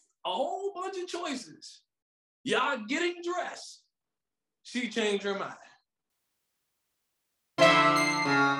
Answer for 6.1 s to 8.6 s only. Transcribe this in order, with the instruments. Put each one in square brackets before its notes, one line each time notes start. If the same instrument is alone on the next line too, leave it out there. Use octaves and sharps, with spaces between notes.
[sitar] D3 F3 E4 [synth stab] E5 C6
[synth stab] C7
[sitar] C#3